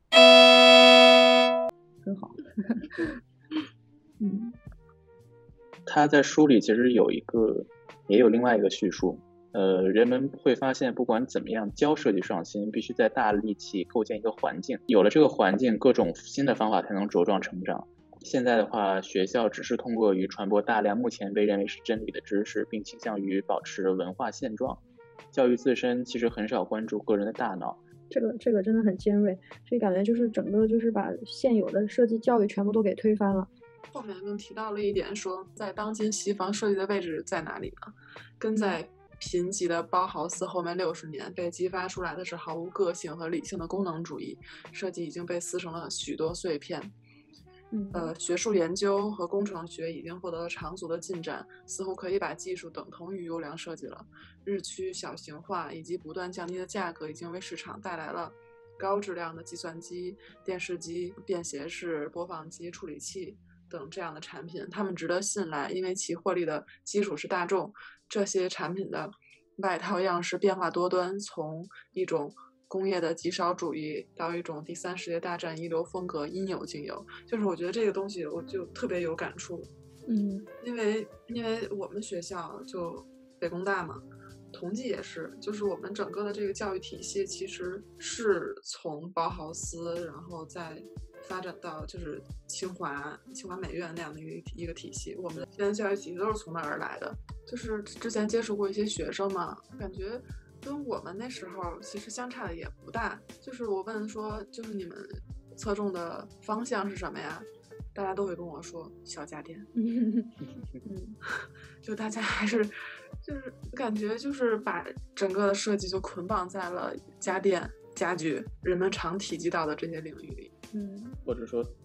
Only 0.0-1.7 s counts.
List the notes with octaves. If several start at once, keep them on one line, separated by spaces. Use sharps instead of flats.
B3 E5